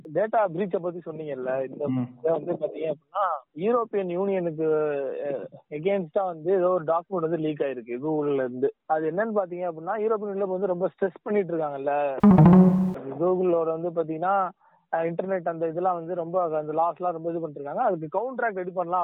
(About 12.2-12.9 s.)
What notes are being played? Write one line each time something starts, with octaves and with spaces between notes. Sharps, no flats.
G#3
F#3
D#3
F3
F#3